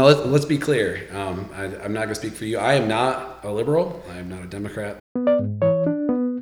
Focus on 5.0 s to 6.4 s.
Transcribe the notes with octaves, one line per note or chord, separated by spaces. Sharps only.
B3
D5
G#2
E3 C#5
D4
B3